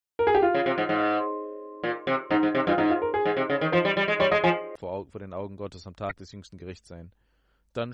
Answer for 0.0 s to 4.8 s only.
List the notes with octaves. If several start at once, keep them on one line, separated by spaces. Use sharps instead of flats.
A#4
G#4
G4
F4
C#3
C3
G#2
G#2
A#2
C3
G#2 D#4
G#2
C3
G2 F4
G#2 D#4
F4
A#4
G#4
G#2
C3
C#3
D#3
F3 C5
G3
G3
G#3
G3 C#5
G#3 D#5
F3 G#5